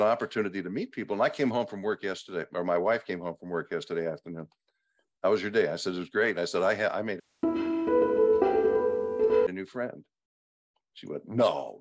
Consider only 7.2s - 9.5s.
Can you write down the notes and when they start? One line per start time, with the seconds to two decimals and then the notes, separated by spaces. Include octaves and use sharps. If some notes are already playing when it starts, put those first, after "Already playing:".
7.43 E4
7.87 B4
8.02 B4
8.17 A4
8.42 G4
8.53 A4
8.64 B4
8.75 B4
9.19 A4
9.30 B4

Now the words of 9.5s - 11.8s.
a new friend. She went, No,